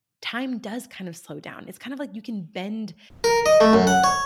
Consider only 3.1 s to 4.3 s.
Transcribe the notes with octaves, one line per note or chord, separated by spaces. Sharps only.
A#4
D#5
A3
F#2
F#5
C#5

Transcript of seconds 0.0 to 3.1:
time does kind of slow down. It's kind of like you can bend